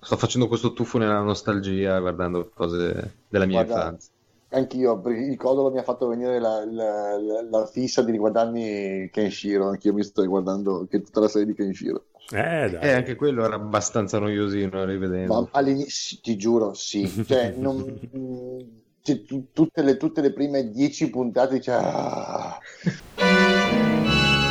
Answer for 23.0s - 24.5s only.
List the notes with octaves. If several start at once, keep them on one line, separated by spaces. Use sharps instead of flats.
F#3 G3 F#4 B4 D5 F5
A2 D#3 E3 B3
C#2 G#4 C#5 E6 F#6